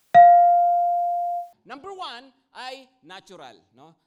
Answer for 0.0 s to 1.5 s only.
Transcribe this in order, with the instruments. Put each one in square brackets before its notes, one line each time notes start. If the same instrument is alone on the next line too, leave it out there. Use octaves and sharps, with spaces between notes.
[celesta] F5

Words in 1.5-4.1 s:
Number one ay natural. No?